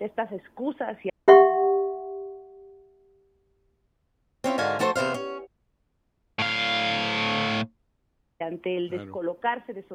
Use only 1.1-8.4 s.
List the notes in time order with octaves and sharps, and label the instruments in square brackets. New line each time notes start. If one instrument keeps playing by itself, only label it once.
[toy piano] G4 E5 F#5 C6 C#6
[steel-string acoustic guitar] C4 C#4 E4 F4
G#2 D3 F#4 A#4 F5 G#5
F3 A3 F#4 A4 A#4 C5
E2 C3 B3 C5 F5
C#4
[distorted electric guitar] A2 F5